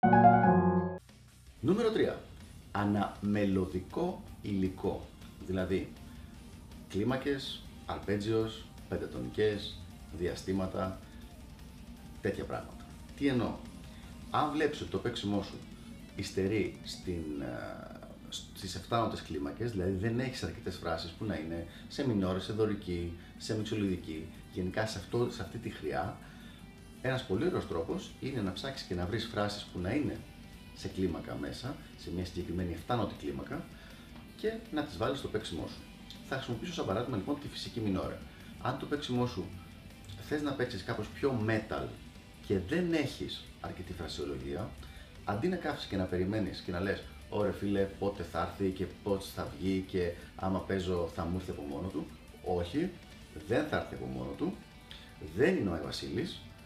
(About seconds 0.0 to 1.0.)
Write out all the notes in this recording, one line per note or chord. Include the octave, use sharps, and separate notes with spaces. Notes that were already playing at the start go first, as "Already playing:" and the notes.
A#2 F#3 F#5
G#5
F5
F#5
F#2 F3 G#5